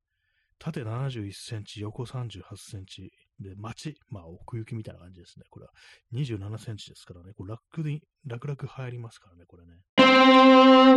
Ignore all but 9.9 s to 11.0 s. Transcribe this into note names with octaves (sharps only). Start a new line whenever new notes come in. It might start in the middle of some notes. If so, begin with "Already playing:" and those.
C4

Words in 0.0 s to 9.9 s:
縦71センチ、横38センチ、で、町、まあ、奥行きみたいな感じですね。これは 27センチですからね、こう楽に、楽々入りますからね、これね。